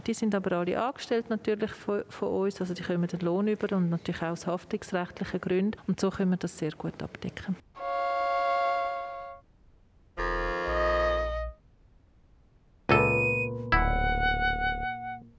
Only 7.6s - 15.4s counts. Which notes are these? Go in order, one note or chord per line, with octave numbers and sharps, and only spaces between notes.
C#5 F5
E1 F2 D#3 F3
A#1 D#5
C#2 A#2 B3 A4 D#7
D1 E4 F#5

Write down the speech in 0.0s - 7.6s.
Die sind aber alle angestellt natürlich von, von uns, also die kommen den Lohn über und natürlich auch aus haftungsrechtlichen Gründen und so können wir das sehr gut abdecken.